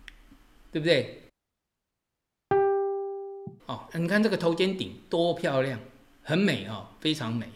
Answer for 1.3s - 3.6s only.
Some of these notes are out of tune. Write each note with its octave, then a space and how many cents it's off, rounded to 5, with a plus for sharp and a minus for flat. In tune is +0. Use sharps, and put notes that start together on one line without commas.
G4 +10